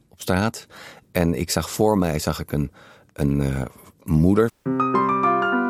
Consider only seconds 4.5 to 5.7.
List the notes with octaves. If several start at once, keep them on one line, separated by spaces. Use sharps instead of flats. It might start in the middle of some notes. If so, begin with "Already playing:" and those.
C3
D#6
G3 C6
D6
F4 D6
F6
B3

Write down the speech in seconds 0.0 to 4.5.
op straat. En ik zag voor mij zag ik een, een uh, moeder